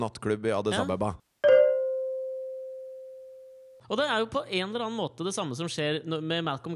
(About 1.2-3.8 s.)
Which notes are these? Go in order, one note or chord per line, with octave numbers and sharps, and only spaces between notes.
D5
C5